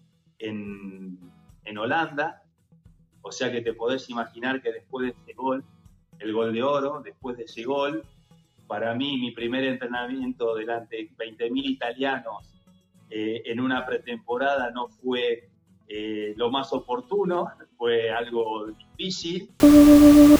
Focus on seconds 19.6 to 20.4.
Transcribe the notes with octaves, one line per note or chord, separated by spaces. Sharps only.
D4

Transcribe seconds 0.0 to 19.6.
en, en Holanda. O sea que te podés imaginar que después de ese gol, el gol de oro, después de ese gol, para mí mi primer entrenamiento delante de 20.000 italianos eh, en una pretemporada no fue eh, lo más oportuno, fue algo difícil.